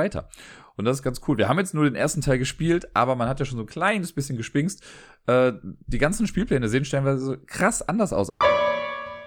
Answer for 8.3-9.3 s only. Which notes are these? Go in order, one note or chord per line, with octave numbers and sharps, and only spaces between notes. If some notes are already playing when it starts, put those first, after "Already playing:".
C#5 D5 B5 D6